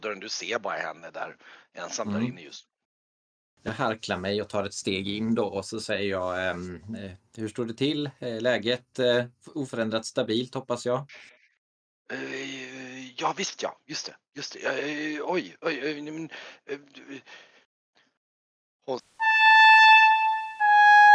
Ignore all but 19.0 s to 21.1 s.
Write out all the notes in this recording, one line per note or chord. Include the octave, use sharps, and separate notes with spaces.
A5
G#5